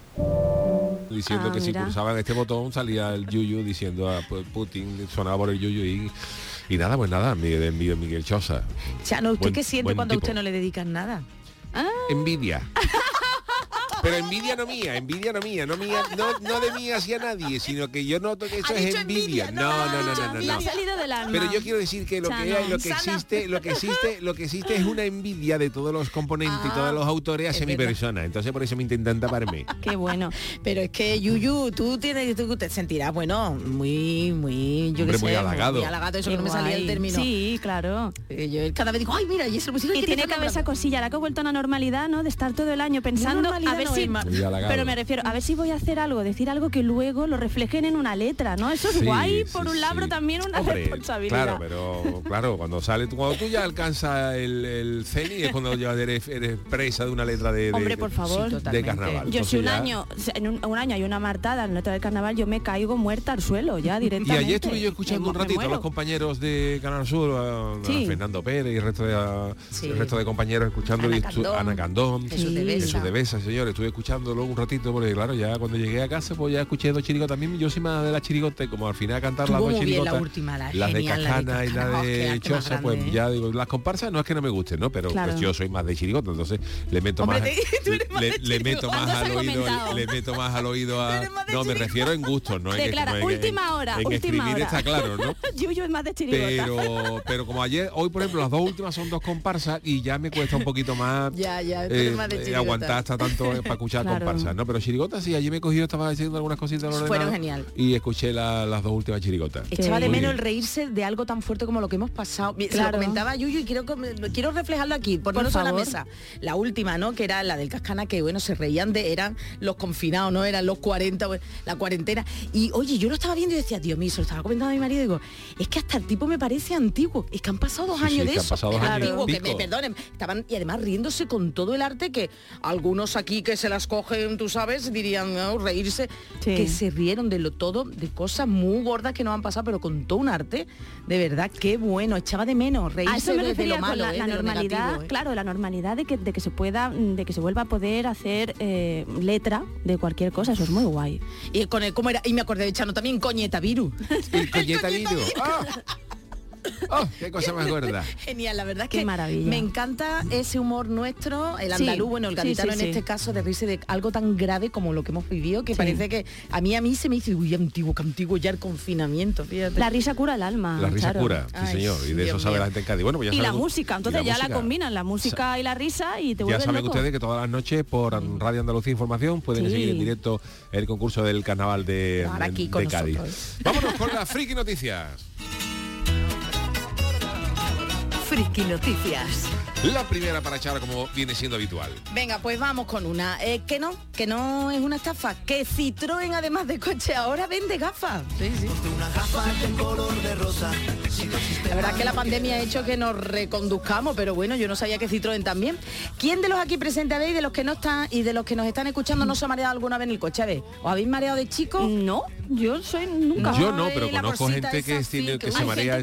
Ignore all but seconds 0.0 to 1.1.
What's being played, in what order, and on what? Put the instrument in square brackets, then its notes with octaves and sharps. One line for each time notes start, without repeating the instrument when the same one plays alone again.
[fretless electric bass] D1 E2 D4 [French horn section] G2 F3 D5
[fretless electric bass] F#3 G3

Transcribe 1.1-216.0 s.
diciendo Ah, que si pulsaban este botón salía el Yuyu diciendo a Pu- Putin sonaba por el Yuyu y y nada pues nada mi de Miguel, Miguel Chosa. Chano, ¿usted Buen- qué siente cuando a usted no le dedican nada? envidia pero envidia no mía, envidia no mía, no mía, no, no de mí hacia nadie, sino que yo noto que eso Ha es envidia. envidia, No, no, no, no, ha no, no, Me no. ha salido del alma. Pero yo quiero decir que lo que, hay, lo que existe, lo que existe, lo que existe es una envidia de todos los componentes y Ah, todos los autores hacia mi persona. Entonces por eso me intentan taparme. Qué bueno. Pero es que Yuyu, tú tienes, tú te sentirás, bueno, muy, muy, yo Hombre, qué sé, muy halagado. Muy halagado, eso que no me salía el término. Sí, claro. Eh, Yo cada vez digo, ay, mira, y eso pues, Y tiene que haber esa cosilla, ahora que he vuelto a una normalidad, ¿no? De estar todo el año pensando normalidad a ver Pero me refiero, a ver si voy a hacer algo, decir algo que luego lo reflejen en una letra, ¿no? Eso es Sí, guay, sí, por un pero también una Hombre, responsabilidad. Claro, pero claro, cuando sale tú, cuando tú ya alcanzas el, el ceni es cuando ya eres, eres presa de una letra de, de- Hombre, por favor. Sí, de carnaval. Yo si un ya- año, en un, un año hay una martada en la letra del carnaval, yo me caigo muerta al suelo ya Y directamente. ayer estuve yo escuchando Me- un ratito a los compañeros de Canal Sur, a. Fernando Pérez y el resto de, a- Sí. el resto de compañeros escuchando Ana y Candón, Ana Candón, Jesús de. Besa. Jesús de Besa, señor, estuve escuchándolo un ratito porque claro, ya cuando llegué a casa pues ya escuché dos chirigotas también, yo soy más de la chirigota y como al final cantar las dos muy bien la chirigotas, última, la las de genial, la de Cajana y la oh, de Chosa, pues ¿eh? ya digo, las comparsas no es que no me gusten, ¿no? Pero Claro. pues yo soy más de chirigota, entonces le meto Hombre, más te- le, meto más ¿Cuánto al oído, le meto más al oído a No, me refiero en gustos, no en Declara, en- en- última hora, en última escribir hora. está claro, ¿no? Yuyu es más de chirigota. pero pero como ayer hoy por ejemplo las dos últimas son dos comparsas y ya me cuesta un poquito más Ya, ya, eh, más de eh, aguantar hasta tanto para escuchar Claro. comparsas no pero chirigotas sí allí me he cogido estaba haciendo algunas cositas Fueron genial. y escuché la- las dos últimas chirigotas Echaba de Muy menos bien. el reírse de algo tan fuerte como lo que hemos pasado. Se lo Claro. comentaba Yuyu y quiero, quiero reflejarlo aquí, ponerlo Por sobre la mesa. La última, ¿no? Que era la del Cascana, que bueno, se reían de, eran los confinados, ¿no? Eran los 40, pues, la cuarentena. Y oye, yo lo estaba viendo y decía, Dios mío, se lo estaba comentando a mi marido, digo, es que hasta el tipo me parece antiguo. Es que han pasado dos Sí, sí, años de que han eso. pasado dos Es años y antiguo, que me perdonen. Estaban, y además riéndose con todo el arte que algunos aquí que se las cogen, tú sabes, dirían, "No, reírse. Sí. Que se rieron de lo todo, de cosas muy gordas que nos han pasado, pero con todo un arte, de verdad, qué bueno, echaba de menos reírse a eso me de, de refería lo malo, con la, eh, la normalidad, negativo, eh. claro, la normalidad de que, de que se pueda, de que se vuelva a poder hacer eh, letra de cualquier cosa, eso es muy guay. Y con el, ¿cómo era? Y me acordé de Chano también, coñeta virus. el coñeta ¡Ah! ¡Oh! qué cosa más gorda Genial, la verdad es Qué que maravilla. me encanta ese humor nuestro, el Sí, andaluz, bueno, el gaditano sí, en sí. este caso, de reírse de algo tan grave como lo que hemos vivido, que Sí. parece que a mí a mí se me dice, uy, antiguo, que antiguo ya el confinamiento, fíjate. La risa cura el alma. la risa cura sí Ay, señor y de eso sabe mío. la gente en Cádiz bueno pues ya Y la música, entonces ya la combinan, la música y la risa y te Ya saben loco. ustedes que todas las noches por Radio Andalucía Información pueden Sí. seguir en directo el concurso del carnaval de, aquí de con Cádiz. nosotros. Vámonos con las friki noticias. Friki Noticias. La primera para echar como viene siendo habitual. Venga, pues vamos con una. Eh, que no, que no es una estafa. Que Citroën, además de coche, ahora vende gafas. Sí, sí. La verdad es que la pandemia ha hecho que nos reconduzcamos, pero bueno, yo no sabía que Citroën también. ¿Quién de los aquí presentes habéis, de los que no están y de los que nos están escuchando, no se ha mareado alguna vez en el coche? A ver, ¿os habéis mareado de chico? No, yo soy nunca. Yo no, pero conozco bolsita gente que, esa, tiene- sí, que hay se marea que